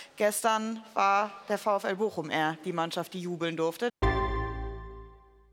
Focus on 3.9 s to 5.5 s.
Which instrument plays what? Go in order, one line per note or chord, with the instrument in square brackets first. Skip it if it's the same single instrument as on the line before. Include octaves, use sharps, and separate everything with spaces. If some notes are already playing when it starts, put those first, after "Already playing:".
[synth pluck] A1 G4 C6 A6